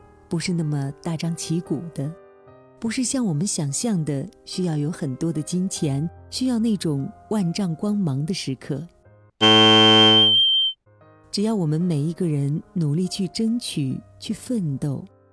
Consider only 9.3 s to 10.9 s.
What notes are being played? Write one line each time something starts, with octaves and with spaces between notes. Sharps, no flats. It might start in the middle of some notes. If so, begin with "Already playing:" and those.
A2 G7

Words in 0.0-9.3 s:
不是那么大张旗鼓的，不是像我们想象的需要有很多的金钱，需要那种万丈光芒的时刻。